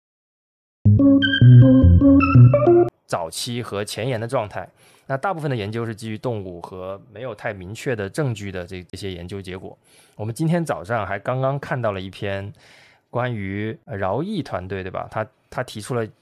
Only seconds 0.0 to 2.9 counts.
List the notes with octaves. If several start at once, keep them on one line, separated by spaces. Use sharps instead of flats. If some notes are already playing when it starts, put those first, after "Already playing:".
G#2
C#4
G6
B2
C4
F2
C#4
E6
B2
D5
F4